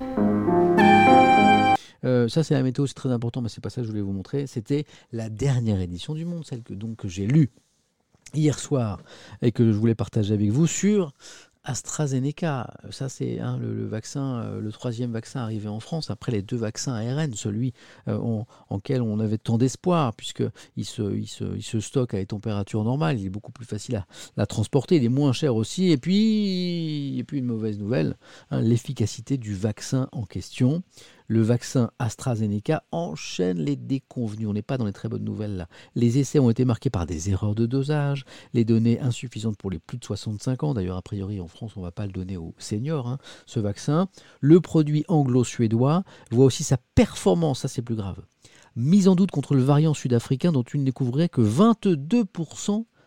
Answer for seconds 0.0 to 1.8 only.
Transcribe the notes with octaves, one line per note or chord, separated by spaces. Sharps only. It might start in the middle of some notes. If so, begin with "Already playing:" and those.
Already playing: C4
G#2
F3
G#2 G5 A5
C4
G#2